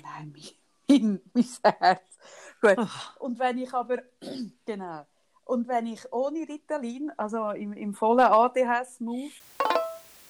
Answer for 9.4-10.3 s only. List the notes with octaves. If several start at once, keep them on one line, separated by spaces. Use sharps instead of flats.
C#5
A4
F4
E5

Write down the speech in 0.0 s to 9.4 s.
nein, mein, mein Herz. Gut. Oh. Und wenn ich aber, genau, und wenn ich ohne Ritalin, also im, im vollen ADHS-Move